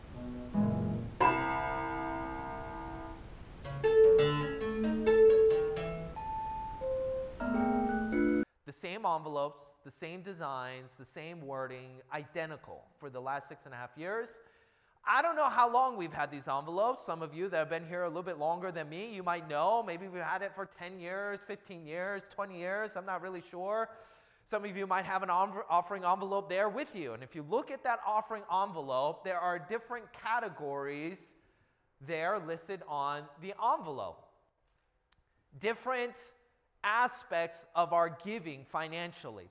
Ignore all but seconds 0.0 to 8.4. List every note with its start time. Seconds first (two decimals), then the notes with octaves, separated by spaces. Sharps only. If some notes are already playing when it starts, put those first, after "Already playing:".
0.10 B2
0.54 F#1 A#2 E3 G#3
1.21 C2 B5 E7
3.65 C#3
3.84 A4
4.04 F#2
4.19 D3
4.41 C#4
4.61 A3
4.84 D#4
5.06 A4
5.30 C#5
5.50 D#3
5.76 E3
6.16 A5
6.81 C5
7.40 A3 B3 D5 E5 A#5 F6
7.53 A#3 G#4 G5
7.86 A3 F#6
8.12 A3 D4 F4 B4 F#6 C#7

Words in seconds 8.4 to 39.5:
The same envelopes, the same designs, the same wording, identical for the last six and a half years. I don't know how long we've had these envelopes. Some of you that have been here a little bit longer than me, you might know. Maybe we've had it for 10 years, 15 years, 20 years. I'm not really sure. Some of you might have an offering envelope there with you. And if you look at that offering envelope, there are different categories there listed on the envelope. Different aspects of our giving financially.